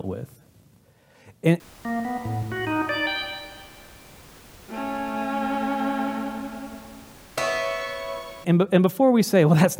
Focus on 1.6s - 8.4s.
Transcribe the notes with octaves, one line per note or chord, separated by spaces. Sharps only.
A#3
B3
A2
F#4
D#4
D5
G5
A3 C#4
B3 E4 C#5 C#6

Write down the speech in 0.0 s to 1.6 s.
with. And,